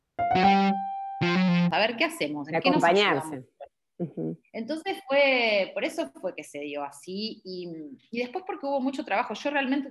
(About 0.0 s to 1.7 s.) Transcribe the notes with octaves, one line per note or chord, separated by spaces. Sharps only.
F5
F#3 F#5
G3 G5
F3
F#3
F3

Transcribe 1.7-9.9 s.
a ver qué hacemos. ¿En acompañarse. Entonces fue, por eso fue que se dio así, y, después porque hubo mucho trabajo, yo realmente